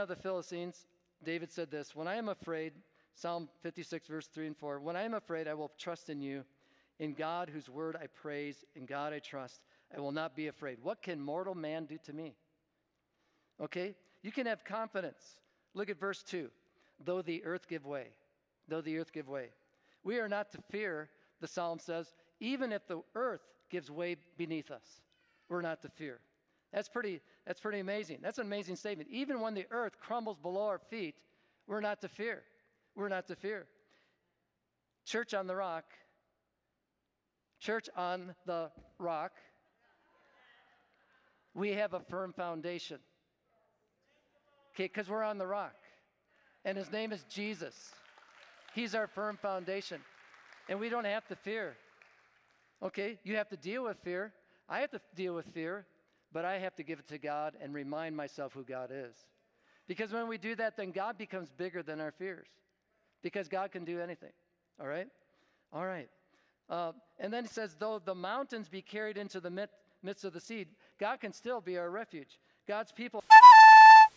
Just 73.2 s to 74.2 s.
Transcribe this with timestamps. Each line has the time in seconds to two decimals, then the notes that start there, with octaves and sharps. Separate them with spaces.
73.31 A5
73.42 B5
73.52 A5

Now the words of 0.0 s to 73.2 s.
of the Philistines, David said this When I am afraid, Psalm 56, verse 3 and 4, when I am afraid, I will trust in you. In God, whose word I praise, in God I trust, I will not be afraid. What can mortal man do to me? Okay? You can have confidence. Look at verse 2. Though the earth give way, though the earth give way. We are not to fear, the psalm says, even if the earth gives way beneath us. We're not to fear. That's pretty, that's pretty amazing. That's an amazing statement. Even when the earth crumbles below our feet, we're not to fear. We're not to fear. Church on the rock, church on the rock, we have a firm foundation. Okay, because we're on the rock. And his name is Jesus. He's our firm foundation. And we don't have to fear. Okay, you have to deal with fear. I have to deal with fear, but I have to give it to God and remind myself who God is. Because when we do that, then God becomes bigger than our fears. Because God can do anything. All right? All right. Uh, and then he says, though the mountains be carried into the midst of the sea, God can still be our refuge. God's people